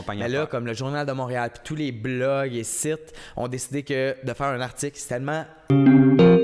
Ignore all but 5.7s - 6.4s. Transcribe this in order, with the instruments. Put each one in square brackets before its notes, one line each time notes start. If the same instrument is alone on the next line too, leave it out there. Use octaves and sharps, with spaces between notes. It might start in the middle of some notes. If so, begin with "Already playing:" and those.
Already playing: [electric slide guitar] C#3 [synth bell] G4
[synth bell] C4
[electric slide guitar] F3 [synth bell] A#4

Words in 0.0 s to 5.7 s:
Mais là, comme le Journal de Montréal, puis tous les blogs et sites ont décidé que de faire un article, c'est tellement